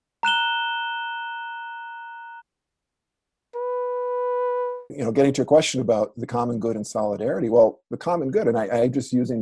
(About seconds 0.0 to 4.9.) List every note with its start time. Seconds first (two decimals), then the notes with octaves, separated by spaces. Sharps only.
0.23 A#5 F#6 E7 G7
3.56 B4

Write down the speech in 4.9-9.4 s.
you know, getting to your question about the common good and solidarity. Well, the common good, and I, am just using